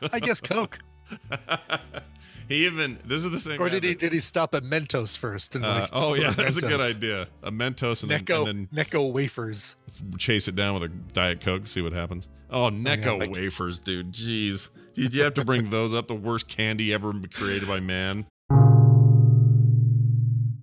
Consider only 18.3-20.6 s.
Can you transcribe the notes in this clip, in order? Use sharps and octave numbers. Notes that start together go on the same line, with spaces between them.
A#2 C#3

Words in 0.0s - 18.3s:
I guess Coke. He even this is the same. or did he that- did he stop at Mentos first? And uh, like, oh yeah, that's a good idea. A Mentos and then, and Necco wafers. chase it down with a Diet Coke, see what happens. Oh, Necco like- wafers, dude. Jeez, did you have to bring those up? The worst candy ever created by man.